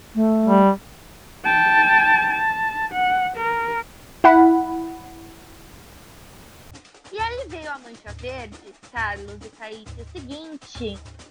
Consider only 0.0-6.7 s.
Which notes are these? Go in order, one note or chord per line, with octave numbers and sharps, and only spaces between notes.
A3
G3
G5 A5
A5
F#5
A#4
E4 F#5 B5